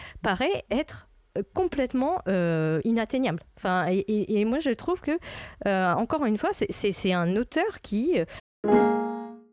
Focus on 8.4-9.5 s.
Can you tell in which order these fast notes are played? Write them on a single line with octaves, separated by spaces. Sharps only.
G#3 G#4 A#3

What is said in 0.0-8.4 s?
paraît être complètement euh, inatteignable. Enfin, et, et- et moi, je trouve que, euh, encore une fois, c'est- un auteur qui euh,